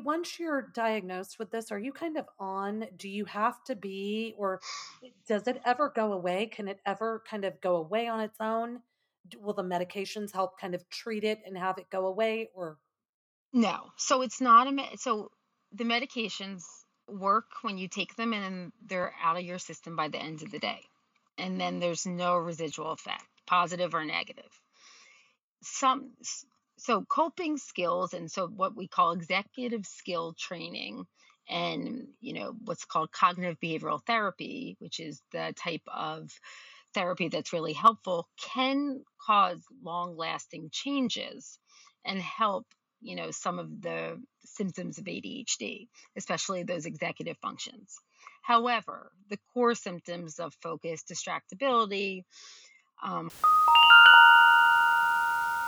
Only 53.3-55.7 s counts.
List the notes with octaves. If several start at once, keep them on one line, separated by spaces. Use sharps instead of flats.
D#6
A#5
F7
F#7
F6 F#6 F7
F#6 F#7
A#5